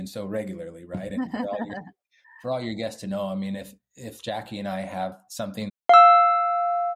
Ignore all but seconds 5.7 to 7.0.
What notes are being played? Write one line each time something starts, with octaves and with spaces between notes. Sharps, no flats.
F5 E6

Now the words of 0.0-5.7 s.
and so regularly, right? And for all your, for all your guests to know, I mean, if if Jackie and I have something